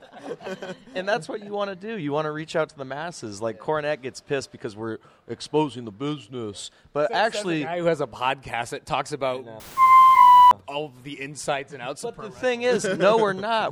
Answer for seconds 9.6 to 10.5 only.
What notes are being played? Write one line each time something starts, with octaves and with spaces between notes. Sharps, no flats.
C6
B5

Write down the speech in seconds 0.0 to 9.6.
and that's what you want to do. You want to reach out to the masses. Like Cornette gets pissed because we're exposing the business, but actually, a guy who has a podcast that talks about